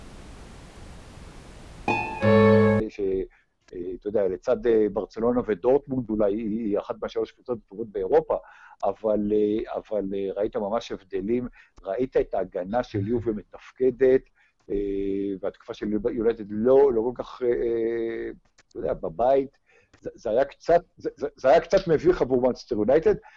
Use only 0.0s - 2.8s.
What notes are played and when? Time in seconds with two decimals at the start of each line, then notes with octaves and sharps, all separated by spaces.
1.88 G#5 A5
2.22 G#2 A4 C#5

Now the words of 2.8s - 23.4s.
ש אה, אתה יודע, לצד אה, ברצלונה ודורטמונד אולי היא אחת מהשלוש קבוצות הטובות באירופה, אבל, אבל ראית ממש הבדלים, ראית את ההגנה של יובה מתפקדת, והתקופה של יונייטד לא, לא כל כך, אתה יודע, בבית, זה, זה, היה קצת, זה, זה היה קצת מביך עבור מנצ'סטר יונייטד,